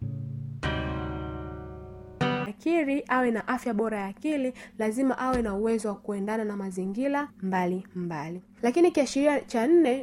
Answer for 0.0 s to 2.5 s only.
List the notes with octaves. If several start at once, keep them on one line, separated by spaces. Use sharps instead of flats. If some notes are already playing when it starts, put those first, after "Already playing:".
A2 C#3
D2 G#2 C3 F#3 G3
D3 F#3 G3 B3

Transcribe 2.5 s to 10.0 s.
akili awe na afya bora ya akili lazima awe na uwezo wa kuendana na mazingira mbali mbali. Lakini kiashiria cha nne